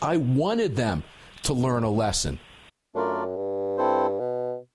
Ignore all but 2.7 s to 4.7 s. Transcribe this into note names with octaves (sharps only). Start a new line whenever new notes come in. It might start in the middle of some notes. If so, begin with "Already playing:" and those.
F#2 A3 D4 F4 A#4 D5
G2
C4 E4 A4 C5
B2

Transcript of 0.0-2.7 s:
I wanted them to learn a lesson.